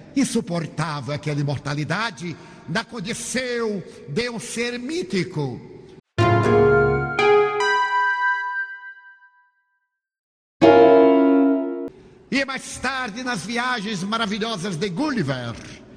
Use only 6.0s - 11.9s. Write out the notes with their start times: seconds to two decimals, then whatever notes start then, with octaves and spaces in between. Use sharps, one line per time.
6.18 A2 C#3 F#3 E4 F4 A4 F5
6.43 C#2 A#3 G#4 F#5 F6
7.19 G#4 G5
7.60 B5 G6
10.61 C#4 E4 F4 A#4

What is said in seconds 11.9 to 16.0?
E mais tarde, nas viagens maravilhosas de Gulliver,